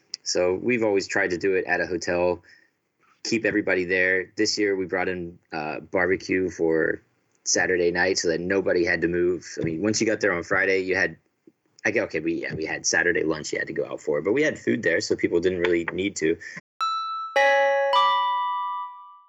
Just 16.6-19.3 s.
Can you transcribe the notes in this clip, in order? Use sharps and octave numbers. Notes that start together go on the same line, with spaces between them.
E6
C#5 G#5 A#6 B6
B5 D6